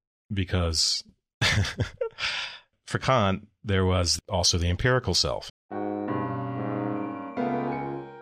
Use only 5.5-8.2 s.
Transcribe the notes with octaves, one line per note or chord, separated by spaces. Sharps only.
G#2 F#4 G5
G2 B2 A#3 C#4
G#2
D7
C#2 A3 B3 A#4 F5 G5
F4 G#5 C#7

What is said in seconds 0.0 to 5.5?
because for Kant, there was also the empirical self.